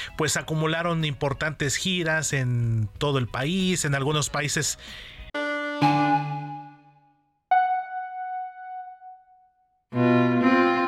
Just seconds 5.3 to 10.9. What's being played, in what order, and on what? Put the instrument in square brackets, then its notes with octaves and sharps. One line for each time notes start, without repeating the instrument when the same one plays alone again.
[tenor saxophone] D4
[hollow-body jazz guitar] D3 [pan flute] G#5
[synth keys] F#5
[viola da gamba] B2 F4
C4 F4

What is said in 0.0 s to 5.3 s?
pues acumularon importantes giras en todo el país, en algunos países